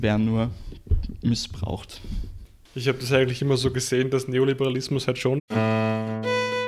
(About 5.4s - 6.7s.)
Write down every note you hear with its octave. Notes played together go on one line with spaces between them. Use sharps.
A2
B4